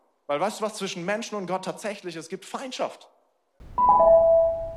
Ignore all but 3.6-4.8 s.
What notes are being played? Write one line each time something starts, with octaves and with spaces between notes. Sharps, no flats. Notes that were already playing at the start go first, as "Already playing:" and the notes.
B5
G#5
E5